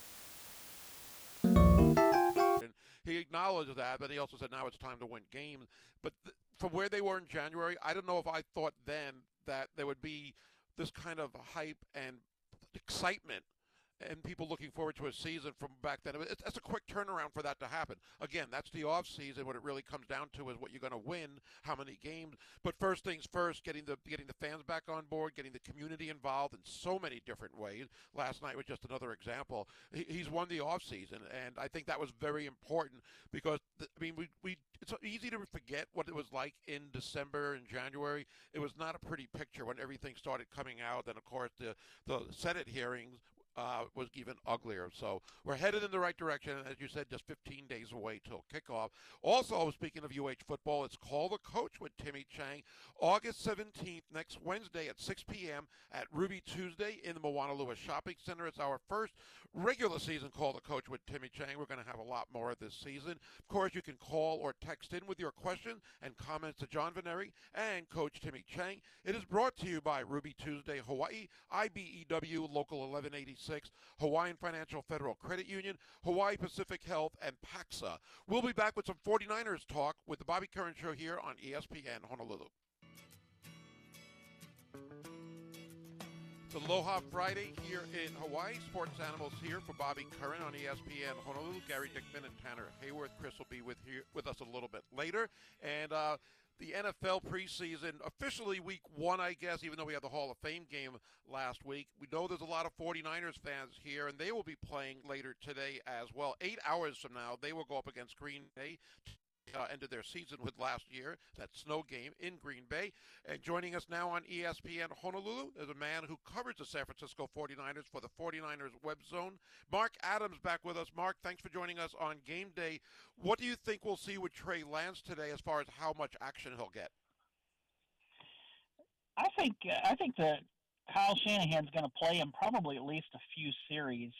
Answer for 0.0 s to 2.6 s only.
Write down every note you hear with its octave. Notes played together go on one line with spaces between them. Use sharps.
F#3 A3 A#3
A#1 D#2 F3 D5 C#6
D#3 A#3 E4 G4
E4 G4 E5 A5
F4 G5 G#5
F4 G4 F5 G5 C#6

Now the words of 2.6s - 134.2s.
And he acknowledged that, but he also said now it's time to win games. But th- from where they were in January, I don't know if I thought then that there would be this kind of hype and excitement and people looking forward to a season from back then. It's, it's a quick turnaround for that to happen. Again, that's the off season. What it really comes down to is what you're going to win, how many games. But first things first, getting the getting the fans back on board, getting the community involved in so many different ways. Last night was just another example. He, he's won the off season, and I think that was very important because I mean we we it's easy to forget what it was like in December and January. It was not a pretty picture when everything started coming out. And of course, the the Senate hearings uh, was even uglier. So we're headed in the right direction. And as you said, just 15 days away till kickoff. Also, speaking of UH football, it's Call the Coach with Timmy Chang, August 17th, next Wednesday at 6 p.m. at Ruby Tuesday in the Moanalua Shopping Center. It's our first regular season Call the Coach with Timmy Chang. We're going to have a lot more this season. Of course, you can call or text in with your questions and comments to John Veneri and Coach Timmy Chang. It is brought to you by Ruby Tuesday Hawaii, IBEW Local 1186. Hawaiian Financial Federal Credit Union, Hawaii Pacific Health, and Paxa. We'll be back with some 49ers talk with the Bobby Curran Show here on ESPN Honolulu. It's Aloha Friday here in Hawaii. Sports Animals here for Bobby Curran on ESPN Honolulu. Gary Dickman and Tanner Hayworth. Chris will be with here with us a little bit later. And uh, the NFL preseason, officially week one, I guess, even though we had the Hall of Fame game last week. We know there's a lot of 49ers fans here, and they will be playing later today as well. Eight hours from now, they will go up against Green Bay uh, ended their season with last year, that snow game in Green Bay. And joining us now on ESPN Honolulu is a man who covers the San Francisco 49ers for the 49ers web zone. Mark Adams back with us. Mark, thanks for joining us on game day. What do you think we'll see with Trey Lance today as far as how much action he'll get? I think I think the Kyle Shanahan's going to play him probably at least a few series.